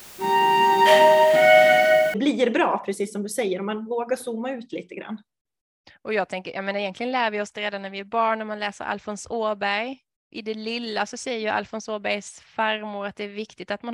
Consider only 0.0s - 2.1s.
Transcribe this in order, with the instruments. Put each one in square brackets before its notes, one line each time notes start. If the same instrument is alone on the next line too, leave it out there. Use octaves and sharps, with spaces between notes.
[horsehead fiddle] G4 A#5
[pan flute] D#5
[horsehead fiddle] F#5